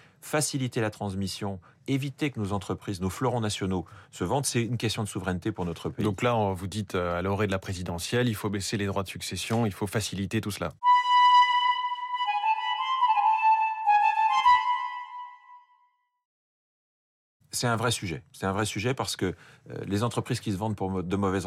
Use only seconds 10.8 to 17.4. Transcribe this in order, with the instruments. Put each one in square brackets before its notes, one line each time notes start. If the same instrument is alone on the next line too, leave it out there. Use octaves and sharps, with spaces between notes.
[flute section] B5
B5
G#5
A5
B5
C6
B5
A5
G#5
A5
G#5
A5
A5
C6
B5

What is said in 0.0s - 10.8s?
faciliter la transmission, éviter que nos entreprises, nos fleurons nationaux se vendent, c'est une question de souveraineté pour notre pays. Donc là, vous dites euh, à l'orée de la présidentielle, il faut baisser les droits de succession, il faut faciliter tout cela.